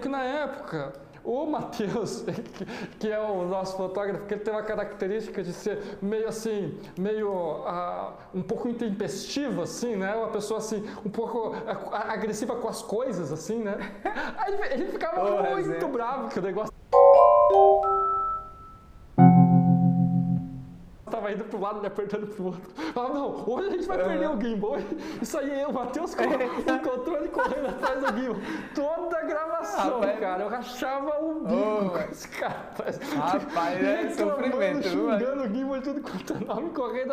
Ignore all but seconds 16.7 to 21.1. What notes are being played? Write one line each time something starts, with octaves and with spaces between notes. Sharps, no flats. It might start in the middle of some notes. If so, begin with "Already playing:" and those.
B4 C#5 F#5 G5 A5 C6
D5 F5 B5 C6
G4 D#5 G5
E6
C3 F3 C4 F#5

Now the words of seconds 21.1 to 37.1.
estava indo para um lado e apertando para o outro. Falava, não, hoje a gente vai perder o gimbal. Isso aí eu, o Matheus, com o controle correndo atrás do gimbal. Toda a gravação, ah, cara. Eu rachava o bico oh, com esse cara. Rapaz, é sofrimento. Xingando Guima tudo quanto é nome correndo